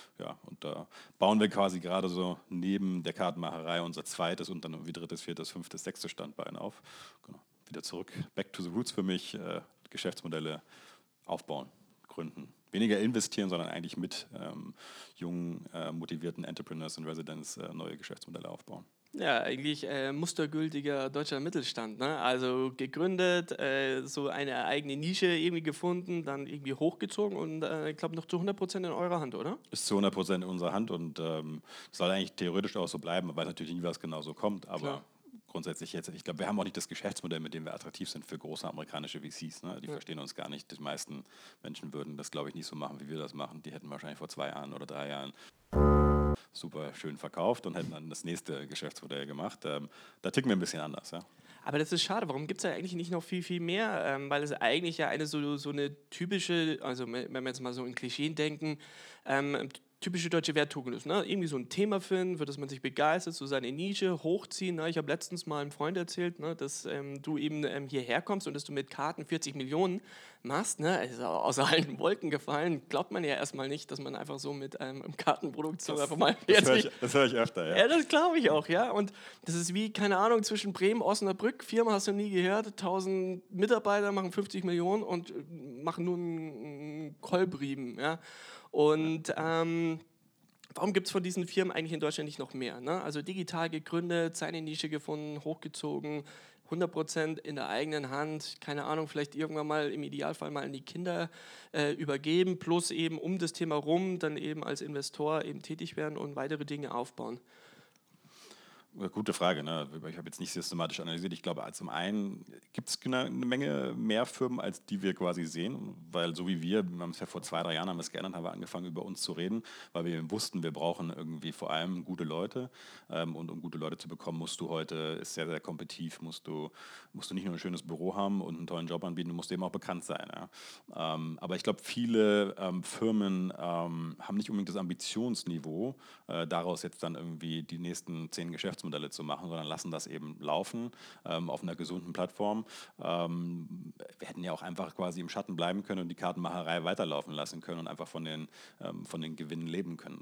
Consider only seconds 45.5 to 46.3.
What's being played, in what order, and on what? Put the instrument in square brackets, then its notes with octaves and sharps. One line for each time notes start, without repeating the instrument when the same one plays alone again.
[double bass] D2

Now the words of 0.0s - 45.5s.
Ja, und da bauen wir quasi gerade so neben der Kartenmacherei unser zweites und dann wie drittes, viertes, fünftes, sechstes Standbein auf. Genau. Wieder zurück. Back to the roots für mich. Äh, Geschäftsmodelle aufbauen, gründen weniger investieren, sondern eigentlich mit ähm, jungen, äh, motivierten Entrepreneurs und Residents äh, neue Geschäftsmodelle aufbauen. Ja, eigentlich äh, mustergültiger deutscher Mittelstand. Ne? Also gegründet, äh, so eine eigene Nische irgendwie gefunden, dann irgendwie hochgezogen und äh, ich glaube noch zu 100 Prozent in eurer Hand, oder? Ist zu 100 Prozent in unserer Hand und ähm, soll eigentlich theoretisch auch so bleiben, weil natürlich nie was genau so kommt. Aber Klar grundsätzlich jetzt, ich glaube, wir haben auch nicht das Geschäftsmodell, mit dem wir attraktiv sind für große amerikanische VCs. Ne? Die ja. verstehen uns gar nicht. Die meisten Menschen würden das, glaube ich, nicht so machen, wie wir das machen. Die hätten wahrscheinlich vor zwei Jahren oder drei Jahren